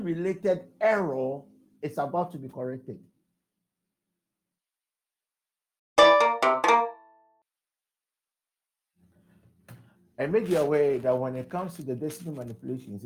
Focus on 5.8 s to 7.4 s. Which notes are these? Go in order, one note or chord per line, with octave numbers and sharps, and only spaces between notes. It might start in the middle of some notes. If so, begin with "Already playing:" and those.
E3 D5
A#3
C3
F3
A#3